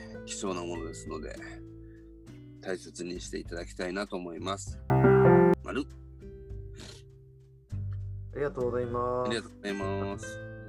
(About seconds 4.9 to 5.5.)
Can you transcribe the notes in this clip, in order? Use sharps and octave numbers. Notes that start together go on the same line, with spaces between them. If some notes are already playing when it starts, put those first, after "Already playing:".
Already playing: C2
G3
F3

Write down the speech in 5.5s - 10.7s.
まるありがとうございます。ありがとうございます。